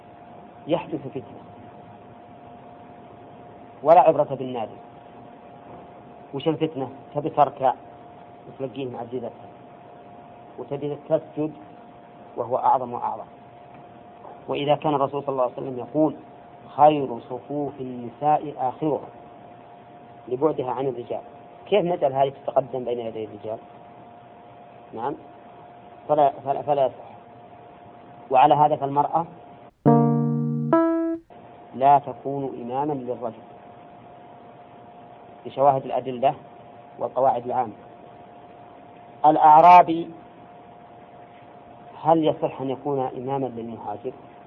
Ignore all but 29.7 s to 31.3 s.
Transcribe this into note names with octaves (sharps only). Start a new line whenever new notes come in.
D3 A#3
E4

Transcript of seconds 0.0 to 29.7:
يحدث فتنة. ولا عبرة بالنادي. وش الفتنة؟ تبي تركع وتلقيه معززتها وتبي تسجد وهو أعظم وأعظم. وإذا كان الرسول صلى الله عليه وسلم يقول خير صفوف النساء آخرها لبعدها عن الرجال. كيف نجعل هذه تتقدم بين يدي الرجال؟ نعم. فلا, فلا, فلا يصح. وعلى هذا فالمرأة